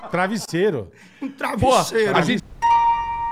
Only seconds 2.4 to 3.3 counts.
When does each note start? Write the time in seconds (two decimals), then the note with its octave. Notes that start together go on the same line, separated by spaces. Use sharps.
2.62 A#5
2.66 B5
2.70 D6